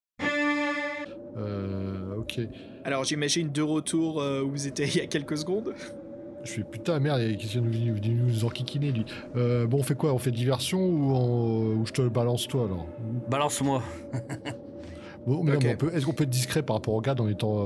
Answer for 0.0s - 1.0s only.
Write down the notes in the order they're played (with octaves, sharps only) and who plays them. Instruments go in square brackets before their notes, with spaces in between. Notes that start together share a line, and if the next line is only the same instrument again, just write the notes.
[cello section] D4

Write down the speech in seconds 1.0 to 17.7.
Euh, ok. Alors j'imagine de retour euh, où vous étiez il y a quelques secondes. Je fais putain, merde, il y a quelqu'un qui est venu nous enquiquiner, lui. Euh, bon, on fait quoi? On fait diversion ou, on- ou je te balance toi alors? Balance-moi. Bon, Est-ce qu'on peut être discret par rapport au garde en étant.